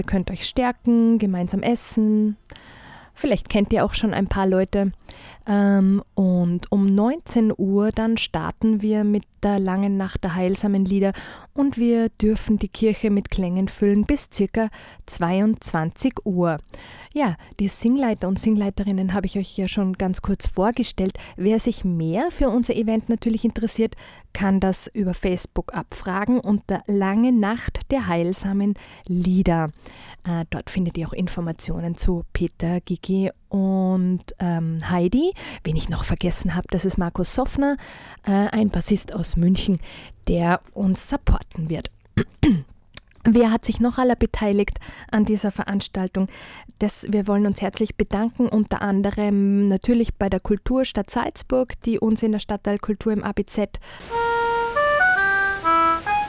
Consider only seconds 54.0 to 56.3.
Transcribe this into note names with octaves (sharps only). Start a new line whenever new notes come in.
A#4
D5
F#5
G4
E4
G#5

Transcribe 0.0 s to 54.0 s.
Ihr könnt euch stärken, gemeinsam essen. Vielleicht kennt ihr auch schon ein paar Leute. Ähm, und um 19 Uhr dann starten wir mit der langen Nacht der heilsamen Lieder und wir dürfen die Kirche mit Klängen füllen bis circa 22 Uhr. Ja, die Singleiter und Singleiterinnen habe ich euch ja schon ganz kurz vorgestellt. Wer sich mehr für unser Event natürlich interessiert, kann das über Facebook abfragen unter Lange Nacht der heilsamen Lieder. Äh, dort findet ihr auch Informationen zu Peter, Gigi und ähm, Heidi. Wen ich noch vergessen habe, das ist Markus Soffner, äh, ein Bassist aus München, der uns supporten wird. Wer hat sich noch aller beteiligt an dieser Veranstaltung? Das, wir wollen uns herzlich bedanken, unter anderem natürlich bei der Kulturstadt Salzburg, die uns in der Stadtteil Kultur im ABZ